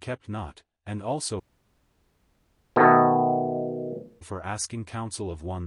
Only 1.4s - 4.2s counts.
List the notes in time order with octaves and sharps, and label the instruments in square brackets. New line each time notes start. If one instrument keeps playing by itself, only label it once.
[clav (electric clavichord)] B2 D#3 A3 B3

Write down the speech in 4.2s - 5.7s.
for asking counsel of one